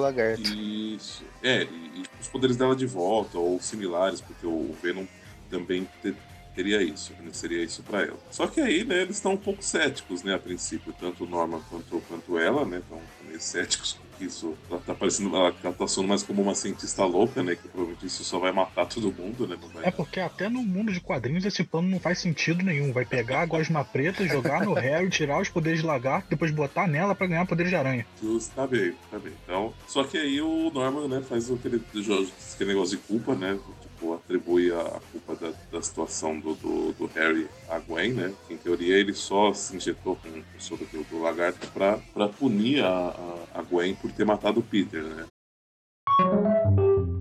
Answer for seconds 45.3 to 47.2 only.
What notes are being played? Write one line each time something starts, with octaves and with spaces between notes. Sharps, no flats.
C#6
F#3
G#3
E5
G2
G4
F2